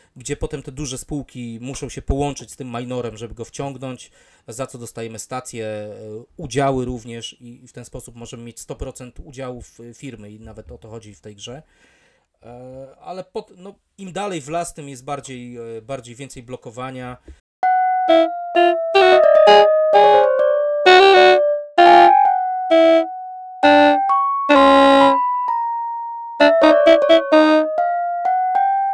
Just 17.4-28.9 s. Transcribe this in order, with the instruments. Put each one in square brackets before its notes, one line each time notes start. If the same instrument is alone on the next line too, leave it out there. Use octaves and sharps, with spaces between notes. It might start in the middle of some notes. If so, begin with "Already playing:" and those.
[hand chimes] F#5
[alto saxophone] E4 [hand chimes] F5
[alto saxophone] F4 [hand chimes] E5
[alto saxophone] G4
[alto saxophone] F#4 [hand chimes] E5
[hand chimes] D#5
D5
D#5
[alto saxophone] G#4
[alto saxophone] G#4 [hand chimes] D5
[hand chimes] C#5
C5
C#5
D5
[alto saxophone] F#4 [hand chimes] C#5
[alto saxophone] G4
[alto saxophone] F#4 [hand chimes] D5
[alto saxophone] F4 [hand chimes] G5
[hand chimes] G#5
G5
F#5
[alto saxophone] E4
[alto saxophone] D4 [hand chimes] G5
[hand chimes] C#6
[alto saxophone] D4
[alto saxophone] C#4 [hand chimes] C6
[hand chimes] B5
A#5
[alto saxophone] D4 [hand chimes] E5
[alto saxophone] D#4 [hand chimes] C#5
[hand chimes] D5
[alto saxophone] E4
[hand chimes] C#5
[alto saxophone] E4
[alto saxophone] D#4 [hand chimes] D#5
[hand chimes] F5
F#5
G5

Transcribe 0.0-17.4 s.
gdzie potem te duże spółki muszą się połączyć z tym minorem, żeby go wciągnąć, za co dostajemy stacje, e, udziały również i w ten sposób możemy mieć 100% udziałów firmy i nawet o to chodzi w tej grze. E, ale pod, no, im dalej w las, tym jest bardziej, e, bardziej więcej blokowania,